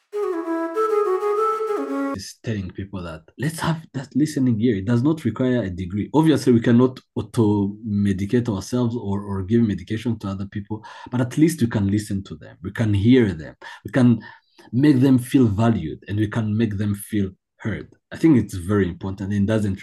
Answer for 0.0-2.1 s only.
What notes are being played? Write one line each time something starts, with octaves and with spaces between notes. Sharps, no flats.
G#4
F#4
E4
E4
A4
G#4
F#4
G#4
A4
G#4
C#4
C#4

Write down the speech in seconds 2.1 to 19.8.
is telling people that let's have that listening ear. It does not require a degree. Obviously, we cannot auto medicate ourselves or, or give medication to other people, but at least we can listen to them. We can hear them. We can make them feel valued and we can make them feel heard. I think it's very important. It doesn't